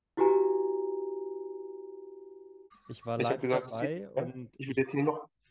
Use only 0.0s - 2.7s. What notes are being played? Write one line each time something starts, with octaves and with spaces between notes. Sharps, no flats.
E4 F#4 G4 B4 G#5 A#5